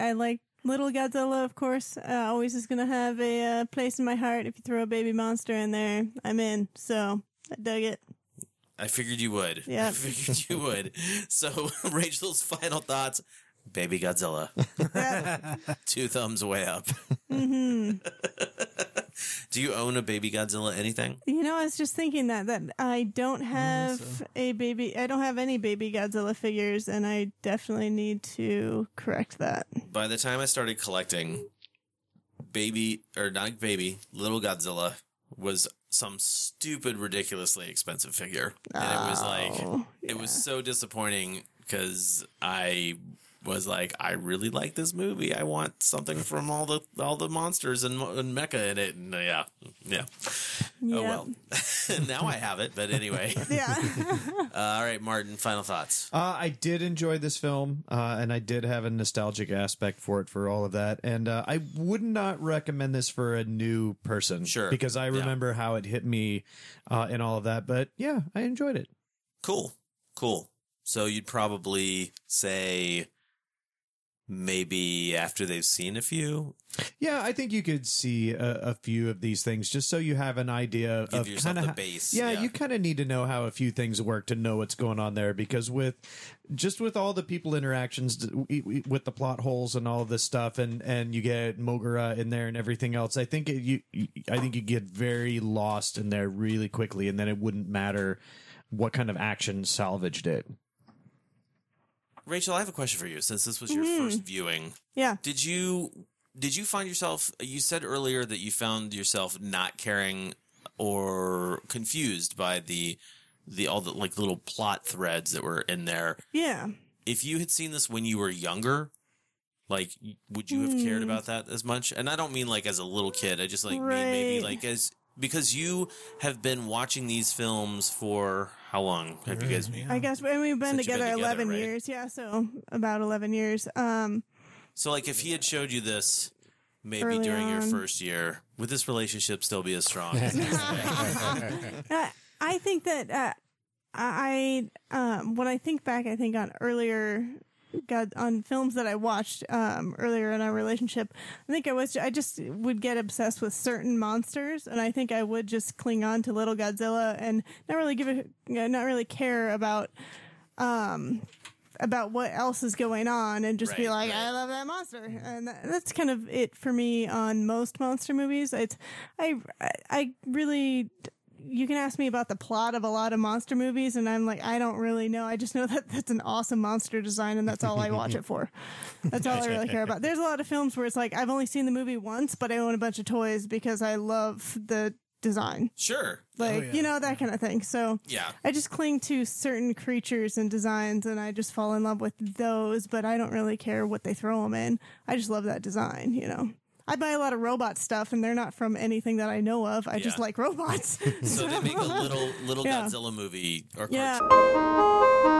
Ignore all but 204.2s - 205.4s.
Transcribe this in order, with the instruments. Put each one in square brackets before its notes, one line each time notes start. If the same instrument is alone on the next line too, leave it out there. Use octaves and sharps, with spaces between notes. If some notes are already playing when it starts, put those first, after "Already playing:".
Already playing: [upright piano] D#6
[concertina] C5 [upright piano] C6
[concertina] D#4
G#4
C5
D#4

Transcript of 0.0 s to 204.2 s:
I like Little Godzilla, of course. Uh, always is gonna have a uh, place in my heart. If you throw a baby monster in there, I'm in. So I dug it. I figured you would. Yeah. I figured you would. So Rachel's final thoughts. Baby Godzilla. Two thumbs way up. hmm Do you own a Baby Godzilla anything? You know, I was just thinking that that I don't have a baby. I don't have any baby Godzilla figures, and I definitely need to correct that. By the time I started collecting, Baby or not Baby, Little Godzilla was some stupid, ridiculously expensive figure, and it was like it was oh, so disappointing because I was like, I really like this movie. I want something from all the all the monsters and, and mecha in it, and uh, yeah, yeah. Oh well, now I have it. But anyway, yeah. uh, all right, Martin. Final thoughts. Uh, I did enjoy this film, uh, and I did have a nostalgic aspect for it for all of that. And uh, I would not recommend this for a new person, Sure. because I Yeah. remember how it hit me uh, and all of that. But yeah, I enjoyed it. Cool. Cool. So you'd probably say maybe after they've seen a few. Yeah, I think you could see a, a few of these things just so you have an idea Give of kind of base, Yeah, yeah. you kind of need to know how a few things work to know what's going on there because with just with all the people interactions with the plot holes and all of this stuff and and you get Moguera in there and everything else, I think it, you- I think you get very lost in there really quickly and then it wouldn't matter what kind of action salvaged it. Rachel, I have a question for you since this was your Mhm. first viewing. Yeah. Did you did you find yourself you said earlier that you found yourself not caring or confused by the the all the like little plot threads that were in there. Yeah. If you had seen this when you were younger, like would you have cared Hmm. about that as much? And I don't mean like as a little kid. I just like mean maybe like as because you have been watching these films for how long have you guys been? I guess and we've been Since you've together, been together, eleven right? years. Yeah, so about eleven years. Um, So, like, if he had showed you this maybe Early during your on. first year, would this relationship still be as strong? as it is today? Uh, I think that uh, I um, when I think back, I think on earlier God on films that I watched um, earlier in our relationship. I think I was I just would get obsessed with certain monsters, and I think I would just cling on to Little Godzilla and not really give a not really care about um about what else is going on and just be Right, like I love that monster and that, that's kind of it for me on most monster movies it's I- I really you can ask me about the plot of a lot of monster movies and I'm like I don't really know I just know that that's an awesome monster design and that's all I watch it for that's all I really care about there's a lot of films where it's like I've only seen the movie once but I own a bunch of toys because I love the design Sure. like oh, you know that kind of thing so Yeah. I just cling to certain creatures and designs and I just fall in love with those, but I don't really care what they throw them in. I just love that design, you know. I buy a lot of robot stuff and they're not from anything that I know of. I just like robots. so they make a little little Yeah. Godzilla movie or yeah.